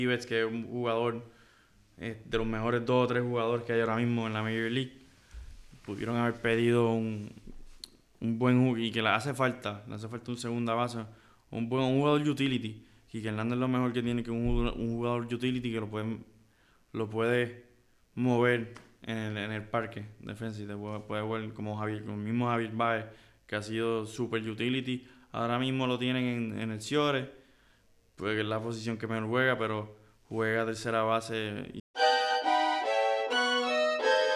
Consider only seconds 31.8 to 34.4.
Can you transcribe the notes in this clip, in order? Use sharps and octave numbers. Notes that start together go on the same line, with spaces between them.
B4 D#5 G5 A5 F#6 G6
D#4 F#5 G5 B5
A4 C#5 E5 G5
B3 B4 C#6 F#6
D#5 E6
A4 B4 C5 D#5 G6 G#6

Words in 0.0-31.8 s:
Betts, que es un jugador eh, de los mejores dos o tres jugadores que hay ahora mismo en la Major League. Pudieron haber pedido un, un buen y que le hace falta, le hace falta un segunda base, un buen un jugador utility. Quique Hernández es lo mejor que tiene que un, jugador- un jugador utility que lo puede, lo puede mover en el, en el parque te puede, puede jugar como Javier, como el mismo Javier Baez, que ha sido super utility. Ahora mismo lo tienen en, en el Ciore, pues que es la posición que mejor juega, pero juega tercera base